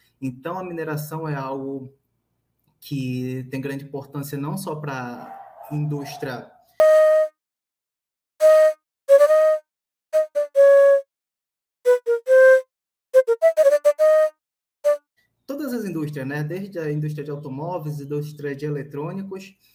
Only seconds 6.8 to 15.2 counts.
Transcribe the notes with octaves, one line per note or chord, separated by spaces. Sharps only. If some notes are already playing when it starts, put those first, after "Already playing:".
Already playing: D#5
D#5
C#5
D5
D#5
D#5
D5
C#5
B4
A#4
C5
C5
A#4
E5
D#5
C#5
D5
D5
D#5
D5